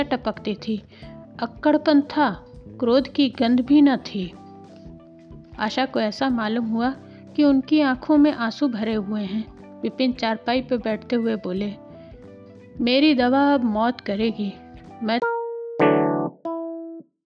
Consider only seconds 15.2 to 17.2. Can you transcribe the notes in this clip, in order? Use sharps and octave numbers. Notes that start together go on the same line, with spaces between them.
A#4
D3 E3 F#3 A3 D4
E4